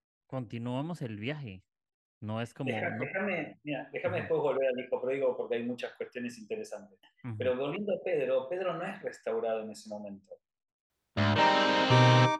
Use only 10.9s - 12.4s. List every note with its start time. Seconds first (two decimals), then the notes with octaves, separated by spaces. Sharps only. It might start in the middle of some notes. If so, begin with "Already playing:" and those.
11.17 D2 G#2
11.36 D#3 G3 G#3 C4 D#4 D5 A#5
11.90 B2 D#4 G4 D6